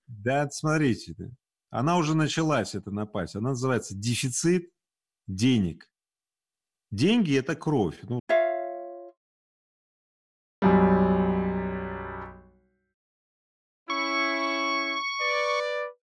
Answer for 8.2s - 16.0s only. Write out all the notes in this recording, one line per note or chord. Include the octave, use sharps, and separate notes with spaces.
F4 C#5 E5 F5
B1 F#2 G3
C#4 E4 C#6
B4 D5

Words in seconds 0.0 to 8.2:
Да, смотрите, она уже началась, эта напасть. Она называется дефицит денег. Деньги– это кровь. Ну,